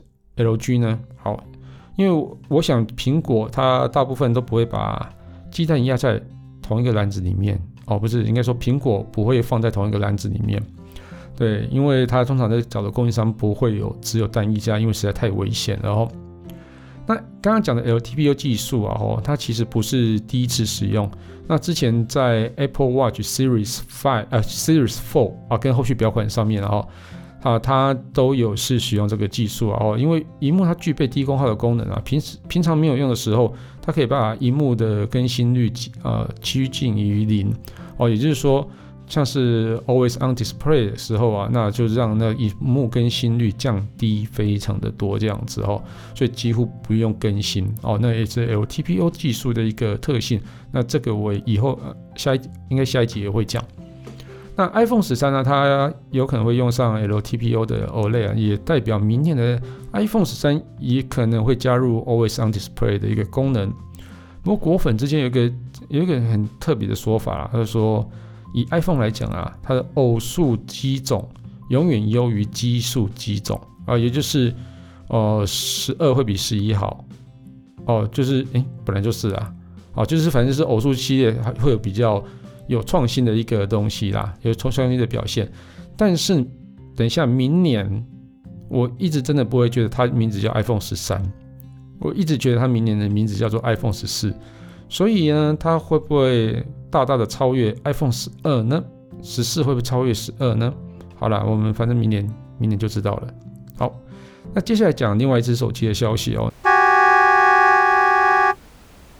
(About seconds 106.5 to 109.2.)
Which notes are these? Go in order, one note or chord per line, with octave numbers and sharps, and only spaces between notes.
F#4 G4 G#5